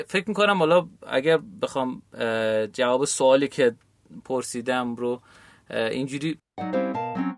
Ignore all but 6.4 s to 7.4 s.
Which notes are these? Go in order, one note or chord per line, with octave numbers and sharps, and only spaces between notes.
F#3 D#4 D5 F#5
G3 C4 C#4 E4 C5 F5
B2 A#4 F5 A5
F#3 C4 C#4